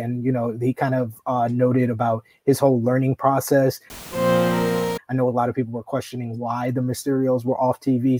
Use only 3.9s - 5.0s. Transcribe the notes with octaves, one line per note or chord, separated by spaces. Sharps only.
A#2 F3 C4 C5
A#4